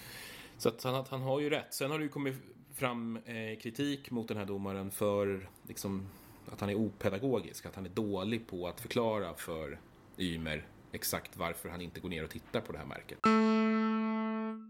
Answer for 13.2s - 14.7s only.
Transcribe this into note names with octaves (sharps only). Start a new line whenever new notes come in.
A3 E6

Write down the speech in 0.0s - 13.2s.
Så att han, han har ju rätt. Sen har det ju kommit fram eh, kritik mot den här domaren för liksom, att han är opedagogisk. Att han är dålig på att förklara för Ymer exakt varför han inte går ner och tittar på det här märket.